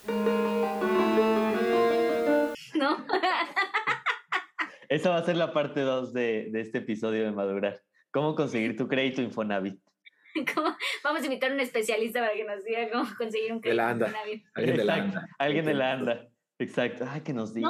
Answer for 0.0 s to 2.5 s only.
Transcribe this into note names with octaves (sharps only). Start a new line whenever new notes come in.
G#3 A#4
A#4
A#4
G4
A3 F#4
F4
E4
A4
G#4
A#3 F#4
F4
E4
D#4
D4